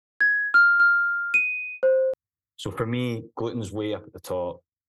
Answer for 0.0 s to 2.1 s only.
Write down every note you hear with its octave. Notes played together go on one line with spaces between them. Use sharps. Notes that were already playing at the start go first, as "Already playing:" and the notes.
G#6
F6
F6
D#7
C5